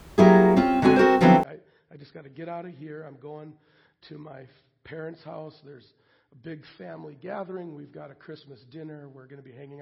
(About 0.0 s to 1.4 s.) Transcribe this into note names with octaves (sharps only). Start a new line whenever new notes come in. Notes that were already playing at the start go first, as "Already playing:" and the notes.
F#3 A#3 E4 G4 G#4
C4 C#4 F4
D3 G#3 C4 F#4 G#5
C4 F#4 A#4 C5
D3 F3 F#3 B3 C4 E4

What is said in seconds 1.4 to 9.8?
I, I just got to get out of here. I'm going to my parents' house. There's a big family gathering. We've got a Christmas dinner. We're going to be hanging